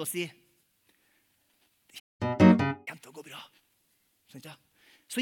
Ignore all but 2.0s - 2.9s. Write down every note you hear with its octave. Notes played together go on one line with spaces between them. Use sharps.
B2
F#3 A#3 D#4
C#3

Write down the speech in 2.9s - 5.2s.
kommer til å gå bra. Så